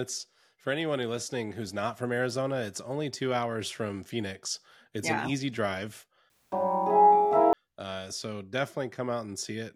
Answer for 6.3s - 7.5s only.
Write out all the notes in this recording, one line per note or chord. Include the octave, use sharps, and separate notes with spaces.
F#3 G3
G#4 E5
D6
E4 A#4 E5 F5